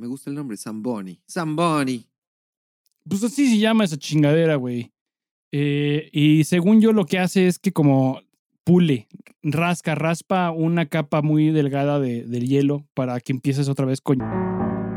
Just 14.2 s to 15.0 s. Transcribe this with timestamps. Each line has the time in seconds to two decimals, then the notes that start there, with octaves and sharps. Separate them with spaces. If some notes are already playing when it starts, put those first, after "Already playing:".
Already playing: A1 A2
14.32 F#3
14.59 A1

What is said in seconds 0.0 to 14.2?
Me gusta el nombre, Zamboni. Zamboni. Pues así se llama esa chingadera, güey. Eh, y según yo, lo que hace es que como pule, rasca, raspa una capa muy delgada de, del hielo para que empieces otra vez con